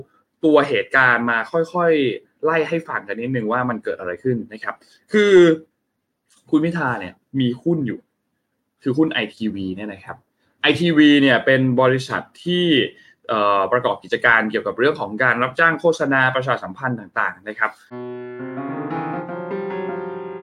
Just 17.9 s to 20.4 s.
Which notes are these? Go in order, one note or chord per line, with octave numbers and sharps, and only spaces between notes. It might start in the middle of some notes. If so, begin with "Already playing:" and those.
Already playing: B2
C3
C#3
D#3
D3
E3
D#3
F3
F3
F#3
G3
F#3
F3